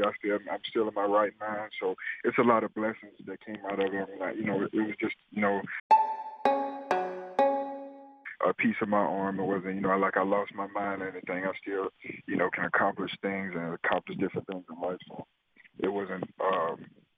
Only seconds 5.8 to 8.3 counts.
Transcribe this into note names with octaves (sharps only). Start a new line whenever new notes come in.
A5
C#4
F#3
C#4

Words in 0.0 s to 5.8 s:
I still I'm still in my right mind. So it's a lot of blessings that came out of it. And I, you know, it, it was just you know